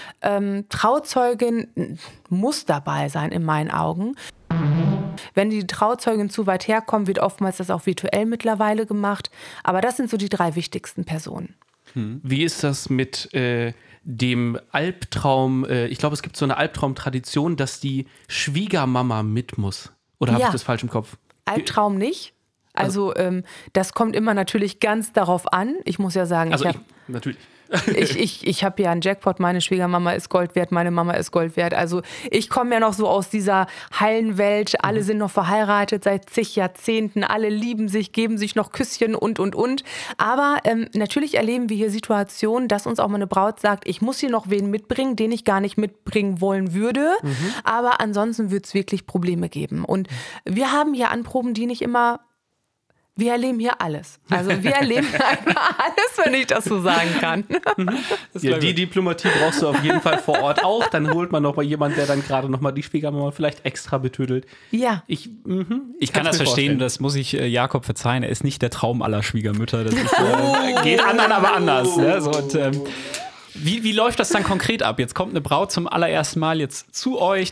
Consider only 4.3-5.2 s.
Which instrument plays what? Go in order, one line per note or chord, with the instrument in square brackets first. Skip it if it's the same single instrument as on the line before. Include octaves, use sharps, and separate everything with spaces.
[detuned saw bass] E3
D3
E3
G3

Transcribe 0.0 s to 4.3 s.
Ähm, Trauzeugin muss dabei sein, in meinen Augen.